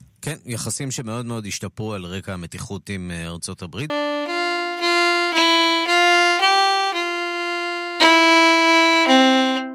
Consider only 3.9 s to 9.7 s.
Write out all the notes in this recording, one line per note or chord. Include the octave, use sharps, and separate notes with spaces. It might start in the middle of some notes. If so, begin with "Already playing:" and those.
Already playing: D4
F4
F4
E4
F4
G4
F4
E4
C4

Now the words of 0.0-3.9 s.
כן, יחסים שמאוד מאוד השתפרו על רקע המתיחות עם ארצות הברית.